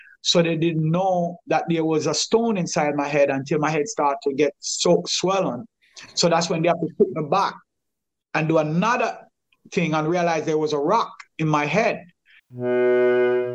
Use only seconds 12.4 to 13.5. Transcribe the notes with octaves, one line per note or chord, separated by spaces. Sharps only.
B2